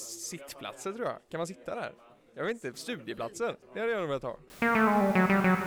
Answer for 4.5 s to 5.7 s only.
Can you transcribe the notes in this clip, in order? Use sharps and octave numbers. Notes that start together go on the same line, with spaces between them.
A#3
A3
G#3
G3
F#3
G3
F#3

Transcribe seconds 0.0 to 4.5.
sittplatser tror jag. Kan man sitta där? Jag vet inte, studieplatser. Det hade jag nog velat ha.